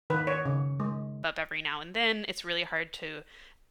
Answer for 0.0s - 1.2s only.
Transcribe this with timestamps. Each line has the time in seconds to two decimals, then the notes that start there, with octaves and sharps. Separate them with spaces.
0.10 D#3 B4
0.27 C#5
0.45 C#3
0.80 G#3